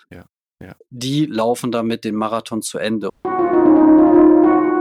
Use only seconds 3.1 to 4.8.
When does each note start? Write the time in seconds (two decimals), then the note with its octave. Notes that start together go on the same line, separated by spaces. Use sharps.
3.25 F#4
3.39 F4
3.53 D#4
3.65 C#4
3.76 D#4
3.98 F4
4.07 D#4
4.14 F4
4.44 F#4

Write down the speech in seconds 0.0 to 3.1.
Ja, ja. Die laufen damit den Marathon zu Ende.